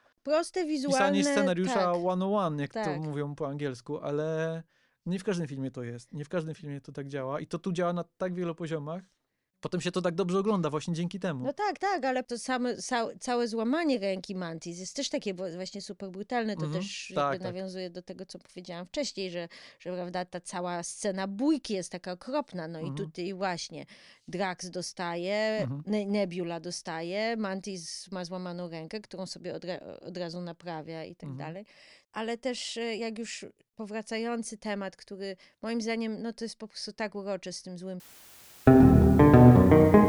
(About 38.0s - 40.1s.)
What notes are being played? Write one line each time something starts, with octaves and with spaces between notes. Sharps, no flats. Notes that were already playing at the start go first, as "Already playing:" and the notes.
C3
D#1
D#1
D3
B2
F#2
D#3
G#3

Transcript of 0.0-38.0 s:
Proste, wizualne. pisanie scenariusza tak. 101, jak to Tak. mówią po angielsku, ale nie w każdym filmie to jest. Nie w każdym filmie to tak działa i to tu działa na tak wielu poziomach. Potem się to tak dobrze ogląda właśnie dzięki temu. No tak, tak, ale to same, ca, całe złamanie ręki Mantis jest też takie właśnie super brutalne. To Mhm. też Tak, tak. nawiązuje do tego, co powiedziałam wcześniej, że, że prawda, ta cała scena bójki jest taka okropna. No i Mhm. tutaj właśnie Drax dostaje, Mhm. ne Nebula dostaje, Mantis ma złamaną rękę, którą sobie od, od razu naprawia i tak dalej. Ale też e, jak już powracający temat, który moim zdaniem, no to jest po prostu tak uroczy z tym złym